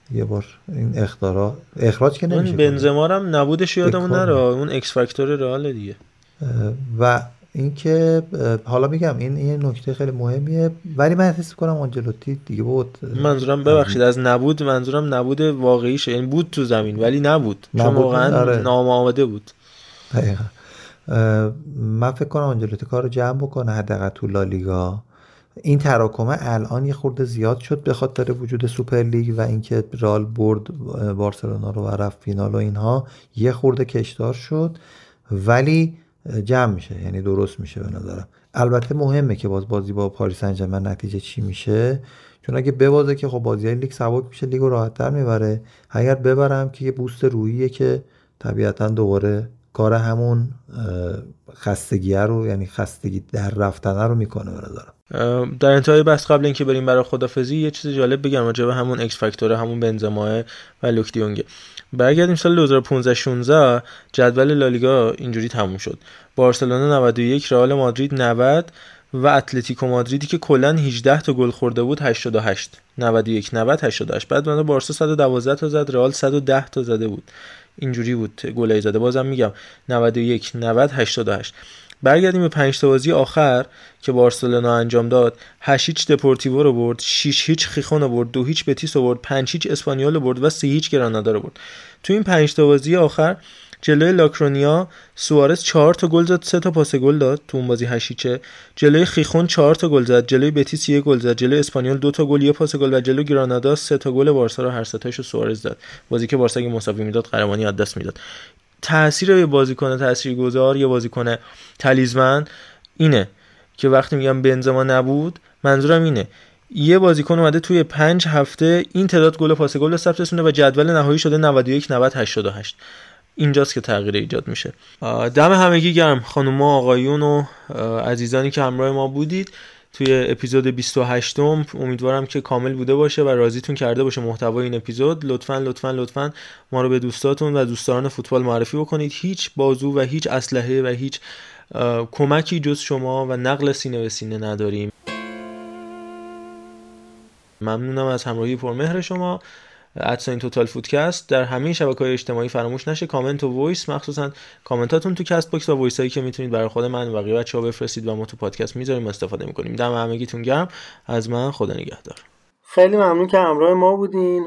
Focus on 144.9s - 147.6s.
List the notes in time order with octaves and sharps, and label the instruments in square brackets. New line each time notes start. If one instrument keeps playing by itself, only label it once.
[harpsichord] A2 E4 [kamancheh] F4 [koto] C5 C#5